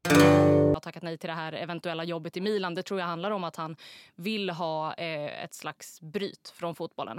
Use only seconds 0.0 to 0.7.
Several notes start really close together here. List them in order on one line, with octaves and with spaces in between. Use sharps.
F3 D3 G2 F#3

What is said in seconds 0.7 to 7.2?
ha tackat nej till det här eventuella jobbet i Milan, det tror jag handlar om att han vill ha eh, ett slags bryt från fotbollen.